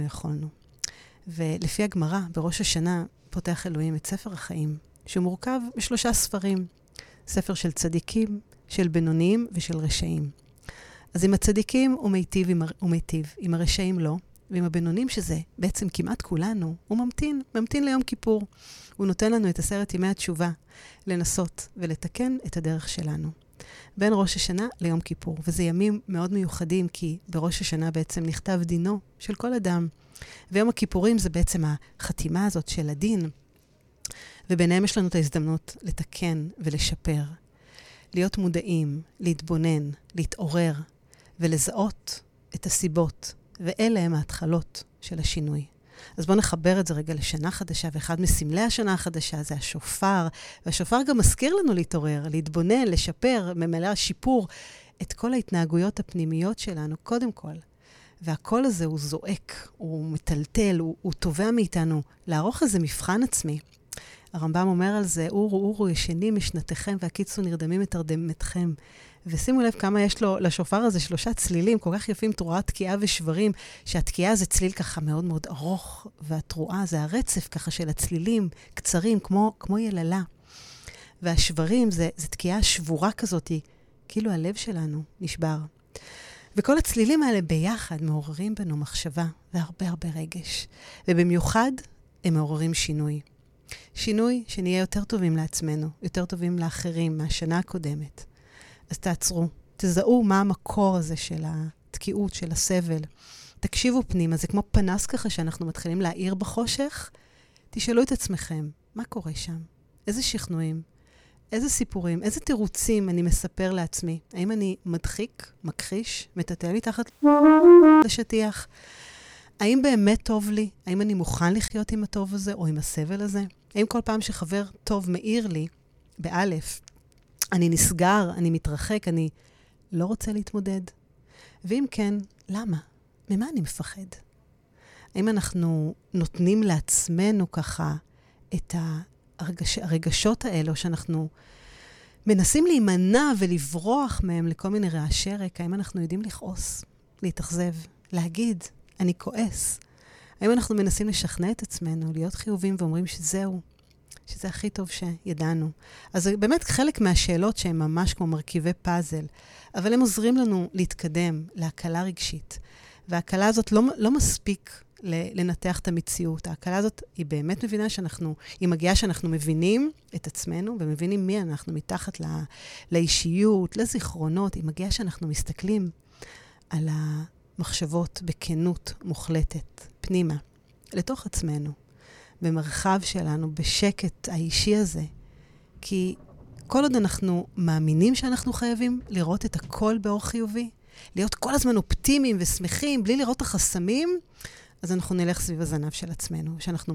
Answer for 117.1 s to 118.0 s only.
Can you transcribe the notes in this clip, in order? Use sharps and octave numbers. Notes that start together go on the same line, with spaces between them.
D4
D#4
F4
D#4